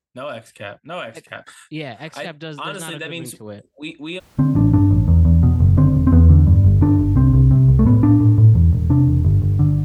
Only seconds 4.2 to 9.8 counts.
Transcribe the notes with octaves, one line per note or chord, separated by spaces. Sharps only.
D3 C4
A1 D4
G2 D4
A1
E2
E2
B2
F#1
D3 C4
E1
C4
E2 B3
D3
G2
G1
G1 D4
G1
C2 C4
C2
C3
C2
A3
A2 B3
A2 D4
A2
A2
E2
E1
C3 D4
E1
G1
G1
D3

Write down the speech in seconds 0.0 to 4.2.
No X cap. No X cap. yeah, X cap does honestly, that means to it. we we